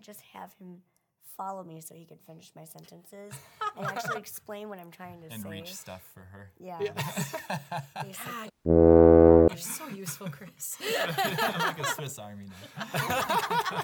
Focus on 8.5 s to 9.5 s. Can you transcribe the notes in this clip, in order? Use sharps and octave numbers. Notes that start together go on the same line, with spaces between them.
E2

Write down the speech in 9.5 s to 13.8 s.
you're so useful, Chris. I'm like a Swiss Army knife.